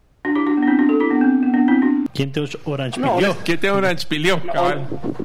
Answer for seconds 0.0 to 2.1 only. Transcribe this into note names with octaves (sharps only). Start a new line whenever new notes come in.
D4 F#4
E4 G4
D4 F#4
B3
D4
C4 E4
D4 F#4
F#4 A4
E4 G4
B3 D4
C4
B3
B3 D4
C4 E4
D4 F#4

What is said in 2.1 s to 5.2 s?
¿Quién te orange no, pilió? ¿Quién te orange pilió? No, cabal?